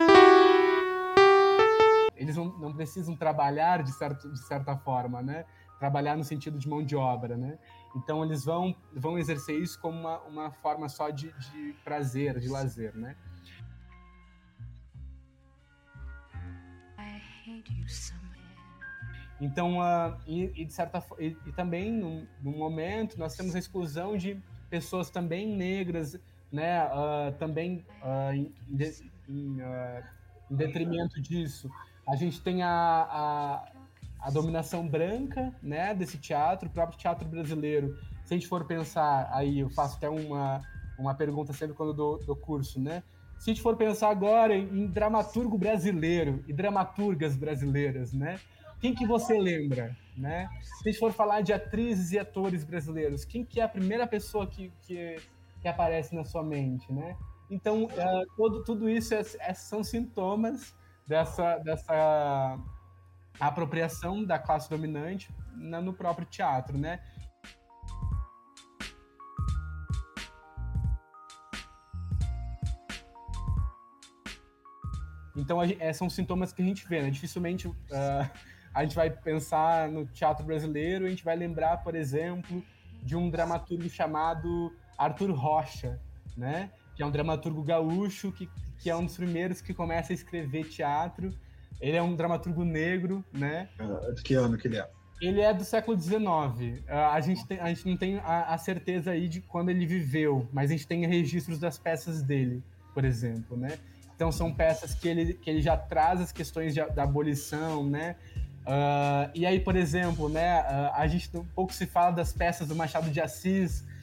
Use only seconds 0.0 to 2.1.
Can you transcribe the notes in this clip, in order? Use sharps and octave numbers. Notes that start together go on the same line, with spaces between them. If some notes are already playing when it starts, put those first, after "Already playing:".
Already playing: E4
G4
F#4
G4
A4
A4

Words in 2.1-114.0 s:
Eles não, não precisam trabalhar de, certo, de certa forma, né? Trabalhar no sentido de mão de obra, né? Então eles vão, vão exercer isso como uma, uma forma só de, de prazer, de lazer, né? Então, uh, e, e, de certa e, e também no, no, momento nós temos a exclusão de pessoas também negras, né? Uh, também uh, em, em, em, detrimento disso, a gente tem a, a a dominação branca, né, desse teatro, o próprio teatro brasileiro. Se a gente for pensar, aí eu faço até uma, uma pergunta sempre quando dou, dou curso, né? Se a gente for pensar agora em, em dramaturgo brasileiro e dramaturgas brasileiras, né? Quem que você lembra, né? Se a gente for falar de atrizes e atores brasileiros, quem que é a primeira pessoa que, que, que aparece na sua mente, né? Então, uh, todo, tudo isso é, é, são sintomas dessa, dessa apropriação da classe dominante na, no próprio teatro, né? Então, é, são sintomas que a gente vê, né? Dificilmente uh, a gente vai pensar no teatro brasileiro, a gente vai lembrar, por exemplo, de um dramaturgo chamado Arthur Rocha, né? que é um dramaturgo gaúcho, que, que é um dos primeiros que começa a escrever teatro. Ele é um dramaturgo negro, né? Uh, de que ano que ele é? Ele é do século XIX. Uh, a, gente tem, a gente não tem a, a, certeza aí de quando ele viveu, mas a gente tem registros das peças dele, por exemplo, né? Então são peças que ele, que ele já traz as questões de, da abolição, né? Uh, e aí, por exemplo, né, uh, a gente um pouco se fala das peças do Machado de Assis,